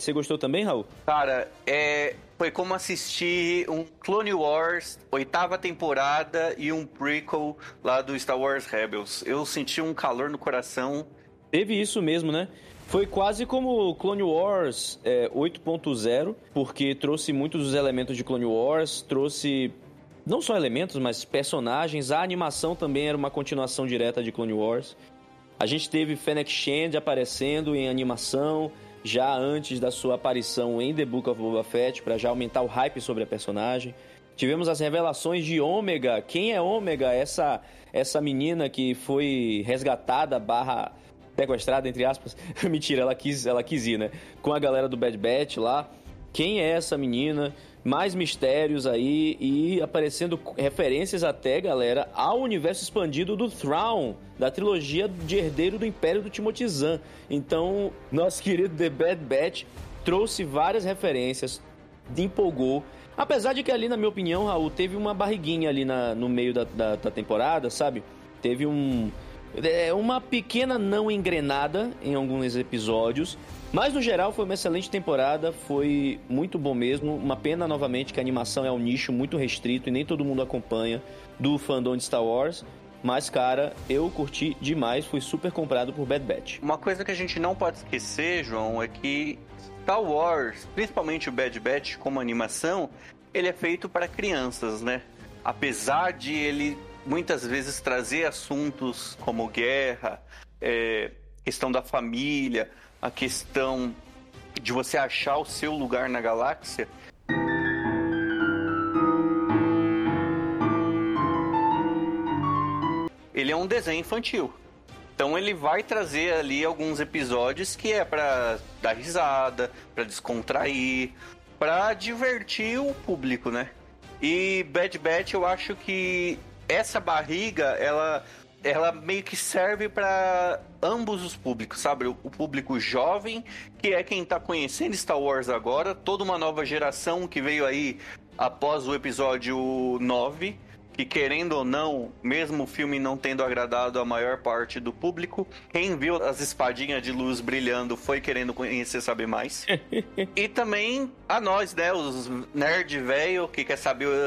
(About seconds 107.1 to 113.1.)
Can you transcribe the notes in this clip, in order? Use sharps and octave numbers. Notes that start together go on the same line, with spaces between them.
E2 C3 E3 A#6
A6
A6
G#6
A2 E3
G6
F#6
G2 E3 F6
E6
G#2 E3 D#6
A2 E3
F#2 C#3 E3
A2 E3 D6
F#2 C#3 E3 C6
B5
A5
G#2 E3 A#5
G2 D3 A#5
C#6
C6
E3 B5